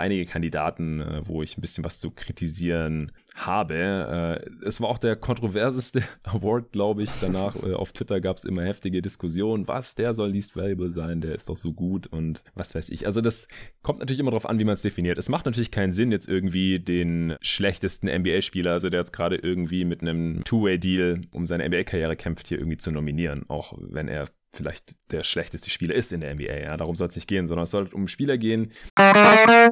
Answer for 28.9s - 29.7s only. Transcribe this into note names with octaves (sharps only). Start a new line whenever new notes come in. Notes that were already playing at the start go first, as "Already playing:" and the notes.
G3
G#3
A#3
A3
A#3